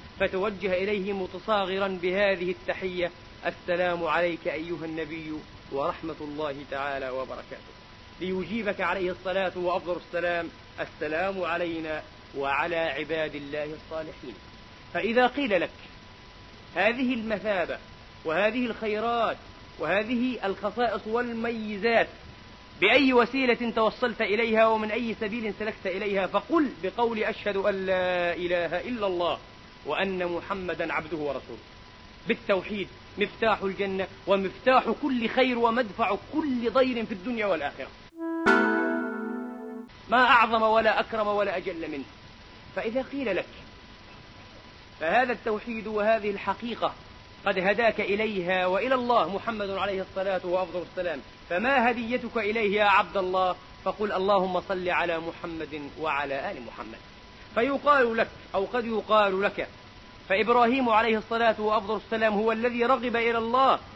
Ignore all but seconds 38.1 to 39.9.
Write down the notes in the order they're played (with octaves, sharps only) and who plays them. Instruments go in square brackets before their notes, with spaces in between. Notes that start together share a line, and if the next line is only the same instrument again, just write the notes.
[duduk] E4
[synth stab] A3 B3 A4 [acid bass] G4 [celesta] A#5 F6 F#6